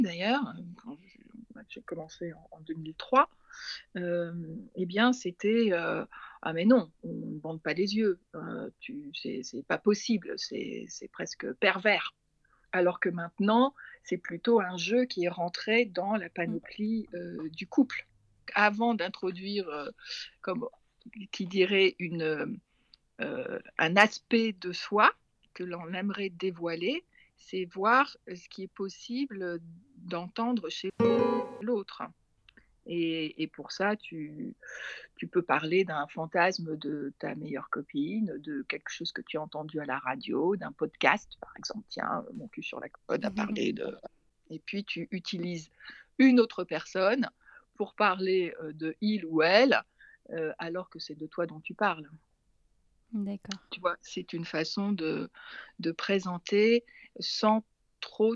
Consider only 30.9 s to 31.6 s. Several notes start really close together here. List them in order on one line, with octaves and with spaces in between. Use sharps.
A#3 C#5 G#4 C4 B4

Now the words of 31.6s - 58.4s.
l'autre. Et, et, pour ça, tu, tu peux parler d'un fantasme de ta meilleure copine, de quelque chose que tu as entendu à la radio, d'un podcast, par exemple. Tiens, mon cul sur la commode a parlé de. Et puis, tu utilises une autre personne pour parler euh, de il ou elle, euh, alors que c'est de toi dont tu parles. D'accord. Tu vois, c'est une façon de, de présenter sans trop